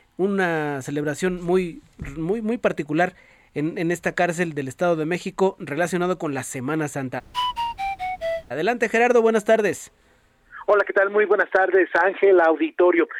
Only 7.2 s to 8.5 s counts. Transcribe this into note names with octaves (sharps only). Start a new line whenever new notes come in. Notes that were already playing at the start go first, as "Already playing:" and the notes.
B5
A#5
G5
F#5
E5